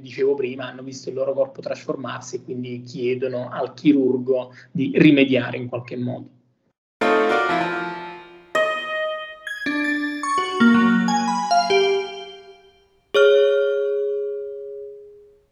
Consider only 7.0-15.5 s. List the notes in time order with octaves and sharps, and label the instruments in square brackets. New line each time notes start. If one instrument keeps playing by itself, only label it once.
[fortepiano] A3 C4 D#4 F4 A4 C#5
F4 F#4 A#4 D5
F3 E4 F4
F3
[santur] D#5
[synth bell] G#6
D4
A6
C#6
F#4
A#3
F#3
G#5
B5
F5
G4
[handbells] G#4 C#5 F6